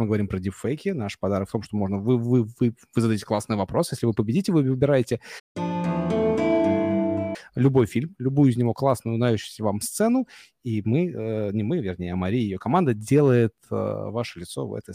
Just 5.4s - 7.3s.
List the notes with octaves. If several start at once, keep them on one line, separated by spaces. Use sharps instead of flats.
F3 D4
E2
A3
D3 E4
G2
G2
E4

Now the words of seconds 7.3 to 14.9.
любой фильм, любую из него классную, нравящуюся вам сцену, и мы, э, не мы, вернее, а Мария и ее команда делает э, ваше лицо в этой